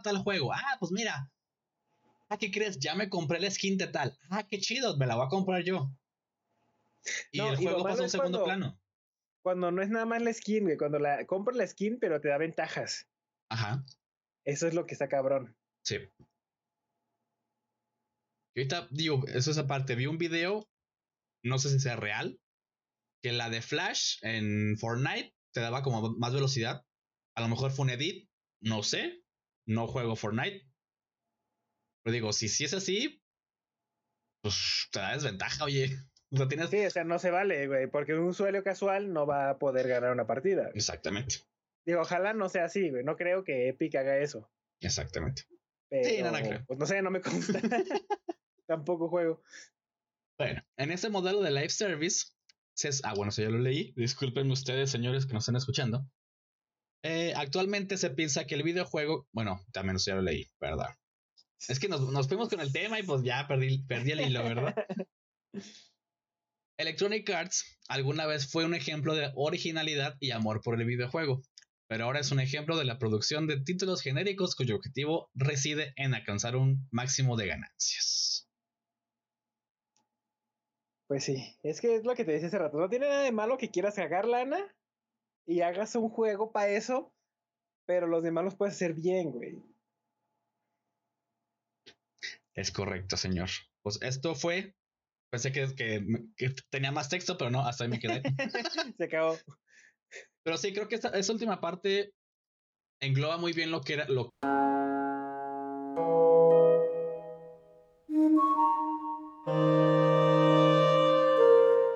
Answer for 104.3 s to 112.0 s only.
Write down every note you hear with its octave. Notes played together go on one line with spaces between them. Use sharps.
C#3
E3
D#5
D#4
C#6
A#5
D#3 D#4 C5 D5
A#4